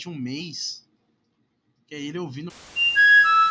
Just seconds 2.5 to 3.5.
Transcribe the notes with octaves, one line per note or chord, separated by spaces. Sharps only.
F7
G#6
E6